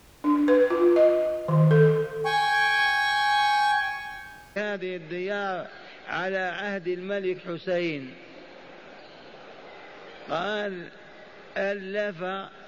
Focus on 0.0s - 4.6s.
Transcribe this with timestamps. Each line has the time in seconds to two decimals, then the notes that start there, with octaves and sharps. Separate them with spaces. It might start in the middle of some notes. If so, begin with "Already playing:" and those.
0.24 D4
0.48 B4
0.70 F4
0.96 D#5
1.48 D#3
1.71 A4
2.25 G5 G#5 C#6